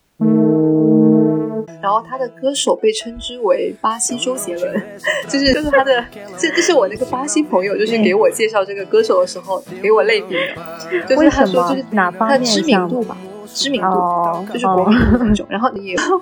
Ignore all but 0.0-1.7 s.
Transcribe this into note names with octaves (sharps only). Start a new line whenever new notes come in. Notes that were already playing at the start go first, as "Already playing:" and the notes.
D#3 A3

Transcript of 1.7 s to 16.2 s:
然后他的歌手被称之为巴西周杰伦，就是就是他的，这这是我那个巴西朋友，就是给我介绍这个歌手的时候给我类比的，就是他说就是哪方面知名度吧。知名度就是国民那种，然后 你，